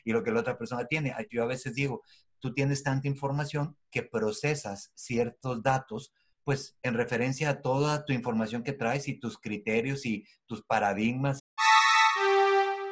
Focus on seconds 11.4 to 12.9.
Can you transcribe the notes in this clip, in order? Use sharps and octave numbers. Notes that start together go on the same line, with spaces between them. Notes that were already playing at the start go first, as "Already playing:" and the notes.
A5 C#6 D#6 E6 A#6 B6
G4